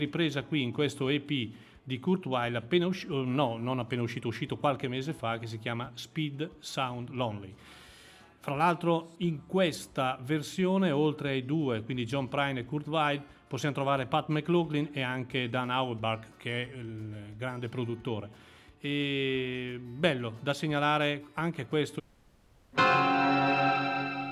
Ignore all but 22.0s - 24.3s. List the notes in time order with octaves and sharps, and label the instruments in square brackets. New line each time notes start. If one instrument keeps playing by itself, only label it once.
[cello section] C#3 [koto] F#3 F4 C5 [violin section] F5 G5 E6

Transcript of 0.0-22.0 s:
ripresa qui in questo EP di Kurt Weill appena uscito, no, non appena uscito, uscito qualche mese fa, che si chiama Speed Sound Lonely. Fra l'altro in questa versione, oltre ai due, quindi John Prine e Kurt Weill, possiamo trovare Pat McLaughlin e anche Dan Auerbach, che è il grande produttore. E bello da segnalare anche questo